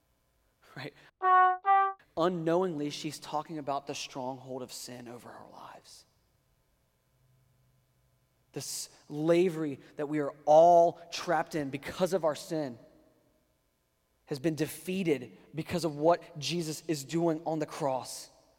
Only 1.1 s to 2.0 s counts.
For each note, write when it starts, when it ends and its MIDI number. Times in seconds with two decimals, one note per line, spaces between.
1.23 1.52 66
1.66 1.87 67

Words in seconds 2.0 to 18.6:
Unknowingly, she's talking about the stronghold of sin over her lives the slavery that we are all trapped in because of our sin has been defeated because of what Jesus is doing on the cross.